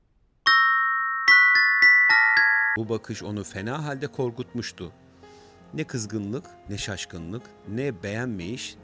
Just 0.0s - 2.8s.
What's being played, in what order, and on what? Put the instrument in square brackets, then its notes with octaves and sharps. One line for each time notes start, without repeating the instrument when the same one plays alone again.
[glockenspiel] C#6 E6 G6 A#6
C#6 F#6 B6
A6
B6
A5 D6 F6 A#6
G#6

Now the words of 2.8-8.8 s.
bu bakış onu fena halde korkutmuştu. Ne kızgınlık, ne şaşkınlık, ne beğenmeyiş,